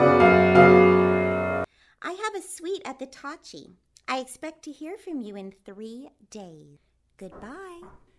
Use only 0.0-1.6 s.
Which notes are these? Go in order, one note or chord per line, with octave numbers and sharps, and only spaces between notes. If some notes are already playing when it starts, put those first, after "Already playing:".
Already playing: F#2 C#3 F#3 B3 D5 F#5
F#2 F5
C#3 F#3 B3 F5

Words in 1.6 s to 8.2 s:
I have a suite at the Tachi. I expect to hear from you in three days. Goodbye.